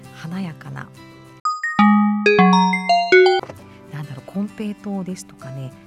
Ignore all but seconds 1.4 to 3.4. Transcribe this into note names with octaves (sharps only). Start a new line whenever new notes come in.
D#6
A#6
G#3
G#4
F#3
A#5
C7
F5
F#4
G5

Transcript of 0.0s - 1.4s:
華やかな